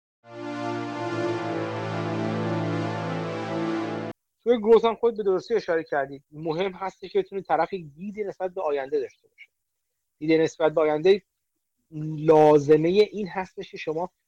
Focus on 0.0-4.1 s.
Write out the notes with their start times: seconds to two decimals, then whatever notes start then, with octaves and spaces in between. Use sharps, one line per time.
0.23 A#2 D4 F4
0.83 A2 E3 D4 F4
1.42 A2 E3 E4 G4
1.72 D4 F4
2.02 A2 E3 E4 G4
2.32 D4 F4
2.62 A2 E3 D4 F4
2.92 C4 E4
3.22 A2 E3 E4 G4
3.52 D4 F4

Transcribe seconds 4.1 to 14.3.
توی growth هم خود به درستی اشاره کردید مهم هستش که بتونید طرف دید نسبت به آینده داشته باشه. دید نسبت به آینده لازمه این هستش که شما